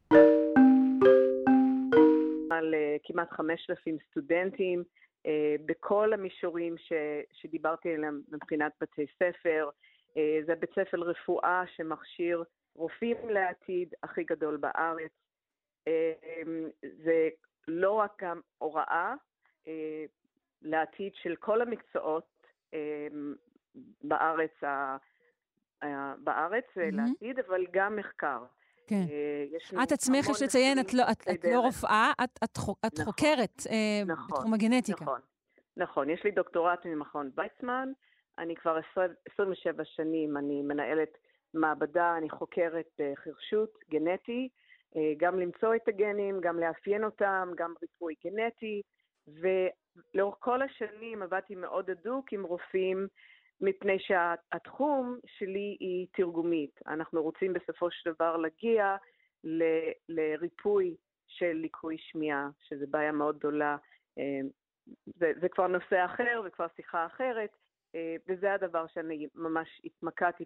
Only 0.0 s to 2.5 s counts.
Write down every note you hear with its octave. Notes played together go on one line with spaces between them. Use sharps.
D#4 A#4 D5
C4
G4 C5
C4
D#4 A#4